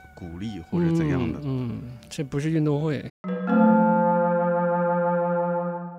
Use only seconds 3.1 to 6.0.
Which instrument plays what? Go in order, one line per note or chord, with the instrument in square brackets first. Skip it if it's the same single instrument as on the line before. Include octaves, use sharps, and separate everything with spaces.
[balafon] F#3 B4
[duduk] F3 [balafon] A3 C4 B4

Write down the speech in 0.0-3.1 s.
鼓励或者怎样的。嗯，嗯这不是运动会。